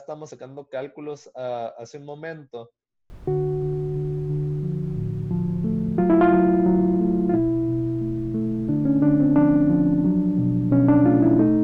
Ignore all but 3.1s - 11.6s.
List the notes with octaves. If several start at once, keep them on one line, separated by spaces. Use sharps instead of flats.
D3 F#4
D3
D3
D3
F3
A2
F3
A3
F#3 F4
E4
F4
F#3
F#3
A3
F4
B2 E4
B2
A3
A3
D3 D4
C#4
D3 D4
C4
F3 D4
F3
F#3
B2
B2 C#4
D4
A3 F4
E4
A3 D#4